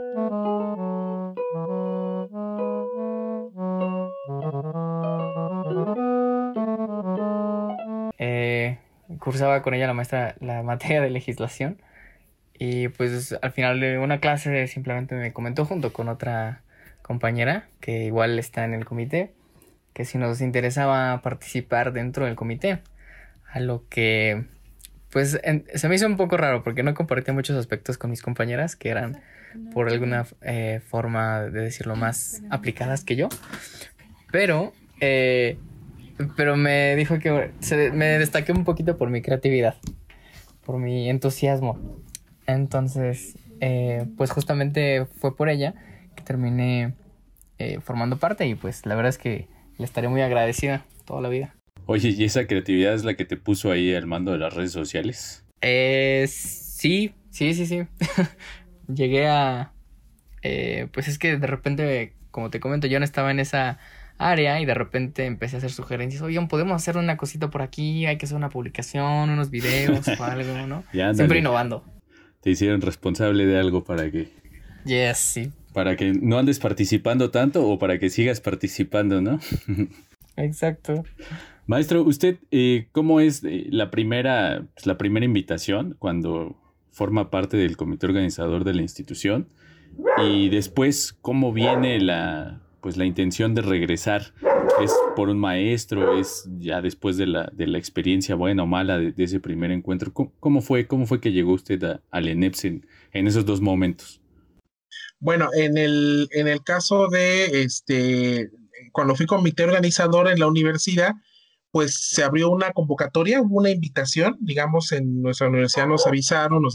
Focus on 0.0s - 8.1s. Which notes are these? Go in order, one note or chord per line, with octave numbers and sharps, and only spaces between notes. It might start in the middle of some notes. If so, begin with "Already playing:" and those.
Already playing: B3
A3
G#3
G#4
A4
F#3
B4
E3
F#3
G#3
B4
A3
F#3
C#5
C#3
D#3 E5
C#3
D#3
E3
D#5
C#5
E3
F#3
D#3
F#4
E3
G#4
G#3 A4
B3 B4
A3 A4
A3
A3
G#3
F#3
G#3 A4
F#5
A3 E5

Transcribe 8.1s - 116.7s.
Cursaba con ella la maestra la materia de legislación. Y pues al final de una clase simplemente me comentó junto con otra compañera que igual está en el comité, que si nos interesaba participar dentro del comité, a lo que pues se me hizo un poco raro porque no compartí muchos aspectos con mis compañeras que eran por alguna eh, forma de decirlo más aplicadas que yo. Pero, eh, pero me dijo que me destaqué un poquito por mi creatividad, por mi entusiasmo. Entonces, eh, pues justamente fue por ella que terminé formando parte y pues la verdad es que le estaré muy agradecida toda la vida. Oye, ¿y esa creatividad es la que te puso ahí al mando de las redes sociales? Eh, sí, sí, sí, sí. Llegué a... Eh, pues es que de repente, como te comento, yo no estaba en esa área y de repente empecé a hacer sugerencias. Oigan, podemos hacer una cosita por aquí, hay que hacer una publicación, unos videos o algo, ¿no? Siempre innovando. Te hicieron responsable de algo para que... Yes, sí. Para que no andes participando tanto o para que sigas participando, ¿no? Exacto. Maestro, ¿usted eh, cómo es eh, la, primera, pues, la primera invitación cuando forma parte del comité organizador de la institución? Y después, ¿cómo viene la, pues, la intención de regresar? ¿Es por un maestro? ¿Es ya después de la, de la experiencia buena o mala de, ese primer encuentro? ¿Cómo, fue, ¿Cómo fue que llegó usted al ENEPS en, esos dos momentos? Bueno, en el, en el caso de este, cuando fui comité organizador en la universidad, pues se abrió una convocatoria, hubo una invitación, digamos, en nuestra universidad nos avisaron, nos